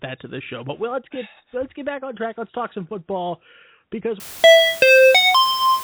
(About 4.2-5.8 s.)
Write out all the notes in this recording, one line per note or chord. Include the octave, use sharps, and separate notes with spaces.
E5
C5
F#5
C6